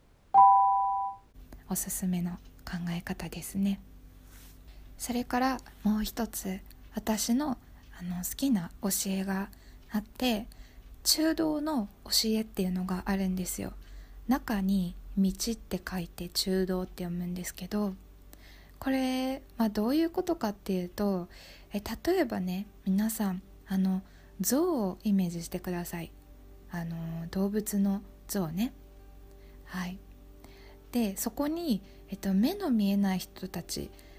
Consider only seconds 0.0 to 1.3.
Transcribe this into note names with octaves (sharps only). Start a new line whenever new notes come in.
G5 B5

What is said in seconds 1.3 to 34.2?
おすすめの考え方ですね。それからもう一つ私のあの好きな教えがあって中道の教えっていうのがあるんですよ。中に道って書いて中道って読むんですけどこれ、まあ、どういうことかっていうとえ例えばね皆さんあの象をイメージしてください。あの動物の象ね。はい。でそこに、えっと、目の見えない人たち